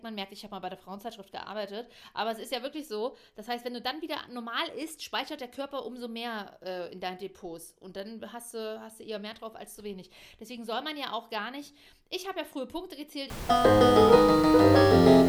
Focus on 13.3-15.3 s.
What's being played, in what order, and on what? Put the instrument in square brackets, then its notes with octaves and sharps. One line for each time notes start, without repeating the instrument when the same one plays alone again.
[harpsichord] B3 [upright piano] F5
[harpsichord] G#2 [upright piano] C5
[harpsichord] B3 [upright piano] B4
[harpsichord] G#3 [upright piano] A4
[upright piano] A#4
[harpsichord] D#3 [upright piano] B4
[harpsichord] D#3
D#3
[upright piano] B4
[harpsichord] G2
[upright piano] C5
[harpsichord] G3 [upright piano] C#5
[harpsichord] F2 [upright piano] A4
[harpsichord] C3 [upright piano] G#4